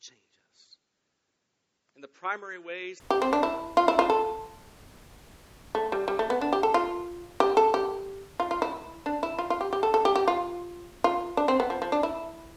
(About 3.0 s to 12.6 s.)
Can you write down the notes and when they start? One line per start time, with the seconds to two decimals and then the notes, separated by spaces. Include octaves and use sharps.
3.10 G4
3.22 C4
3.33 D4
3.43 E4
3.77 F4
3.88 E4
3.99 F4
4.10 A4
5.75 A3
5.92 G3
6.08 G3
6.19 A3
6.30 B3
6.41 D4
6.53 G4
6.63 A4
6.74 F4
7.40 G4
7.57 A4
7.74 G4
8.40 F4
8.51 F4
8.62 E4
9.06 D4
9.23 E4
9.39 F4
9.50 F4
9.61 G4
9.73 G4
9.83 A4
9.94 A4
10.05 G4
10.15 G4
10.28 F4
11.04 F4
11.37 D4
11.48 C4
11.60 B3
11.70 F3
11.82 F3
11.92 D4
12.03 E4